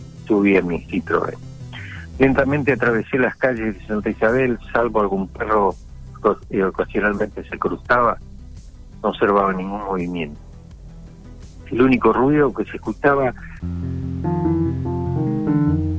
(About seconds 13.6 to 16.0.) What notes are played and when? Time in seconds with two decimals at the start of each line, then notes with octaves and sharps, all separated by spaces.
13.63 F2
13.83 C3
14.03 F2
14.24 D#3 F3
14.45 F2 E3
14.65 C3
14.85 F2 F3
15.07 C3
15.16 D#3
15.27 G#3
15.47 D3 E3
15.67 F2 D#3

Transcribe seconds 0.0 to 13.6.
subí a mi Citroën. Lentamente atravesé las calles de Santa Isabel, salvo algún perro que ocasionalmente se cruzaba, no observaba ningún movimiento. El único ruido que se escuchaba